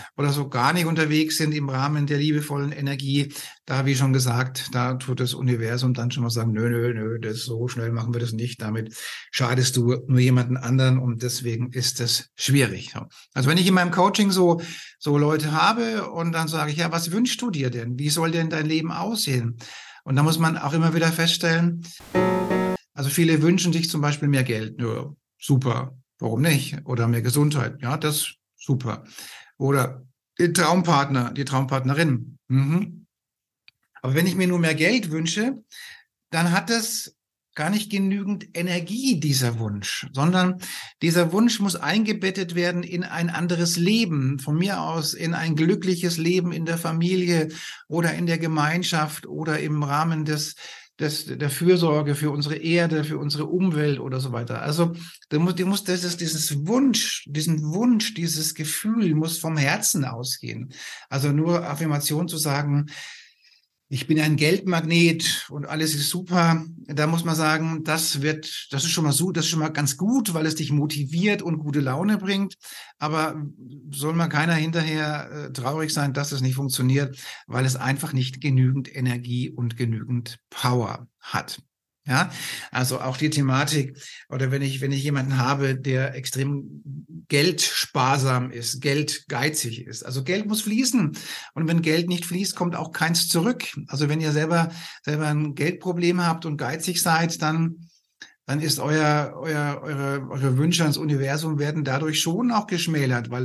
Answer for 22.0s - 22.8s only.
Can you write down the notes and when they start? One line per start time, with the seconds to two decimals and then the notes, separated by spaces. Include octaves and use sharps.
22.14 A#2 F3 F#3 G#3
22.50 F#3 A#3 D#4 A#4 C#5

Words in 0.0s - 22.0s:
oder so gar nicht unterwegs sind im Rahmen der liebevollen Energie, da, wie schon gesagt, da tut das Universum dann schon mal sagen, nö, nö, nö, das so schnell machen wir das nicht. Damit schadest du nur jemanden anderen und deswegen ist das schwierig. Also wenn ich in meinem Coaching so, so Leute habe und dann sage ich, ja, was wünschst du dir denn? Wie soll denn dein Leben aussehen? Und da muss man auch immer wieder feststellen,